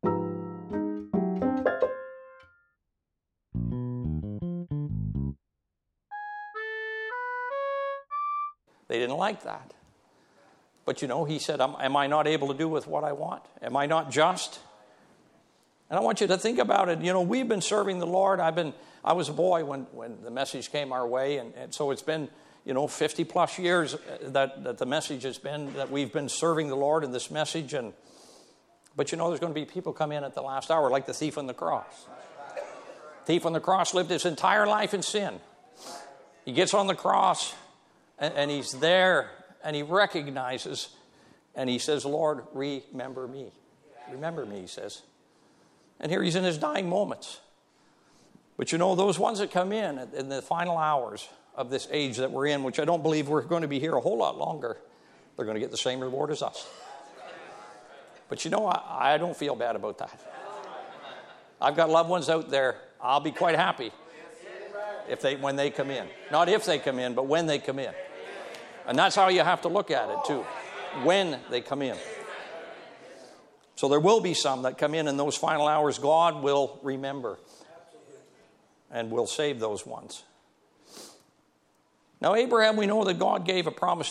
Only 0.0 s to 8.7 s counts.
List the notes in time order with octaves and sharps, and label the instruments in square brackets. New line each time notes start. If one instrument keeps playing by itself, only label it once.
[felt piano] G#2 F3 G4 B4 A#5 E6
G#3 D#4
F#3 E4 G4
C4 D4
C5 E5 F5 F6 G#6 A6
C5
[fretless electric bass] A#1
B2
D#2
G#2
F3
D3
G#1
C#2
[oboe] G#5
A4
B4
C#5
D6